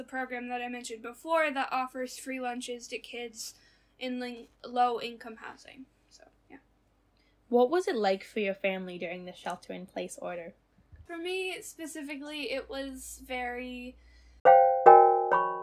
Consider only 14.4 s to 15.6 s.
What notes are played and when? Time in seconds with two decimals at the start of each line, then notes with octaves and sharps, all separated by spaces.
14.45 C5 C#5 F5 G5
14.86 F#4 A#4 C#5 D#5 G5 G#5
15.32 C#5 B5 C#6